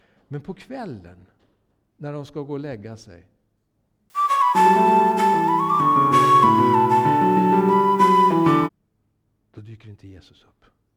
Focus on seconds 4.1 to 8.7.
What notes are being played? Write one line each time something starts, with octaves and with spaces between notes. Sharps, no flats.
D6
C#6
B5
F#3 A5
G3
A3
G3
G3 A5
E3
B5
C#6
D6
D3 C#6
C#3
B2 C#6
A2 B5
B2
A5
A5
D3
F#3
F#3
G3
G3 B5
F#3 B5
E3
D3 D6